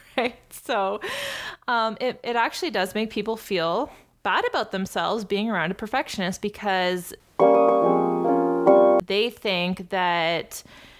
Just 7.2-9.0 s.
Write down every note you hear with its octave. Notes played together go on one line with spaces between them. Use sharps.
G3 A#3 C#4 C#6
D#6
C#6
F3 G#3 C4
A#3 C#4 F4
G3 C4 F4 C#6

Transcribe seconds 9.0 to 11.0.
they think that